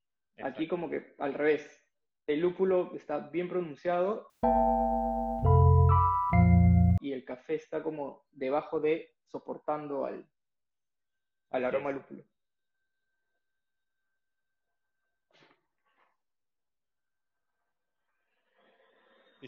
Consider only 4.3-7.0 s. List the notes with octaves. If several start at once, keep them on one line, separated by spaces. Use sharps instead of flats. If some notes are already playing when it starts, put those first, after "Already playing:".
G1 A#3 B4 E5 G5 A5
A1 F2 C3 A4 F5 B5
B5 D6 E6
B1 F2 A#2 F3 F5 C7